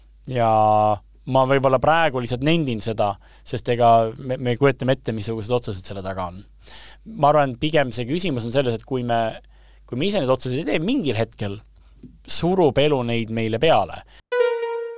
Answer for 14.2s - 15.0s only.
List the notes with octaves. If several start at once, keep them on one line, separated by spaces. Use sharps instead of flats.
B4
A#4
A#4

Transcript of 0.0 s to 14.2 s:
ja ma võib-olla praegu lihtsalt nendin seda, sest ega me, me kujutame ette, missugused otsused selle taga on. ma arvan, pigem see küsimus on selles, et kui me, kui me ise neid otsuseid ei tee, mingil hetkel surub elu neid meile peale.